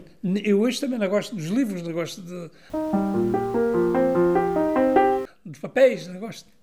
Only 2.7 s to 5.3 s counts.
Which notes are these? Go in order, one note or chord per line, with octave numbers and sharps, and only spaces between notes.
D#4
G3
A#2
G4
A#3
F3
C4
F3
G4
D#4
C4
G4